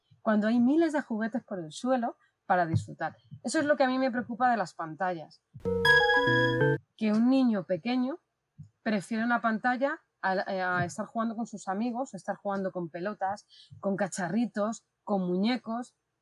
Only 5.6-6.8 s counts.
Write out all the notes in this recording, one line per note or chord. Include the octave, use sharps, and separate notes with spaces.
F#2 A#4 B4
D2 B4 A#5 B5 G#6
G#5
C#4 B5
B2 E4 A6
C#3 A4 G6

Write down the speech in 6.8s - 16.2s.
que un niño pequeño prefiere una pantalla a, estar jugando con sus amigos, a estar jugando con pelotas, con cacharritos, con muñecos,